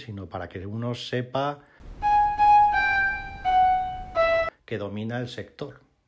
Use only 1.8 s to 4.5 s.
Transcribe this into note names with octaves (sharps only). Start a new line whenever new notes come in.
G#5
G#5
G5
F#5
E5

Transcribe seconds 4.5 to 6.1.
que domina el sector